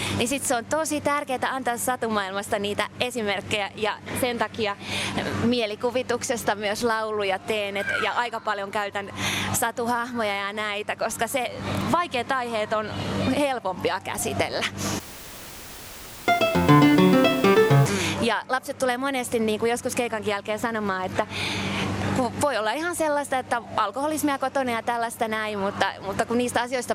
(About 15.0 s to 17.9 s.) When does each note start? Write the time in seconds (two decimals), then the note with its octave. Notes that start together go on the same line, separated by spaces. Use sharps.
16.28 F5
16.41 E5
16.55 F2
16.68 D3
16.82 D4
16.98 F#3
17.13 C4
17.24 E5
17.44 G3
17.56 A4
17.70 C#3